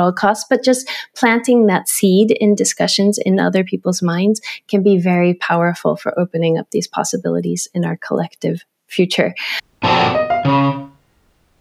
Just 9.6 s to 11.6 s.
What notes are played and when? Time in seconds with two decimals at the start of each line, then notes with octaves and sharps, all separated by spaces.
9.83 A#2 F3 C4 F#4 A4 A5
9.99 F#5
10.15 D#5
10.30 F5
10.45 C#3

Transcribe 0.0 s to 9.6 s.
all costs, but just planting that seed in discussions in other people's minds can be very powerful for opening up these possibilities in our collective future.